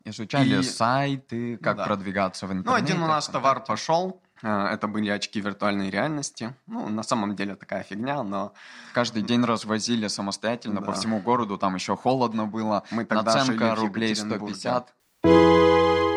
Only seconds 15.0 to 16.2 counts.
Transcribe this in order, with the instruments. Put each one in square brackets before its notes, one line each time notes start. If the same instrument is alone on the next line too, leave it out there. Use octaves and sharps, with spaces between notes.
[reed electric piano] F2 E4 [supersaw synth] G#4 C6 [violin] B4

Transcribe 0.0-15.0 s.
Изучали и... сайты, как да. продвигаться в интернете. Ну, один у нас товар пошел, а, это были очки виртуальной реальности. Ну, на самом деле такая фигня, но... Каждый день развозили самостоятельно да. по всему городу, там еще холодно было. Мы тогда Наценка рублей 150.